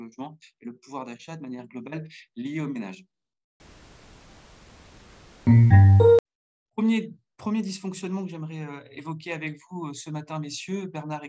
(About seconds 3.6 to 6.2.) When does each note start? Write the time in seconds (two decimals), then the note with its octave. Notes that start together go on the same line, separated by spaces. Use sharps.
5.47 A#2
5.71 G2
6.00 A#4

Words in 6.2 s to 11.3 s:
Premier premier dysfonctionnement que j'aimerais euh, évoquer avec vous euh, ce matin, messieurs, Bernard et